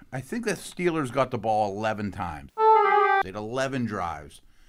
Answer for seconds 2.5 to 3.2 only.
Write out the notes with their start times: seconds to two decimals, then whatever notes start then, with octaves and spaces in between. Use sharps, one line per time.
2.58 A4
2.75 G#4
2.84 G4
2.92 G#4
3.01 G4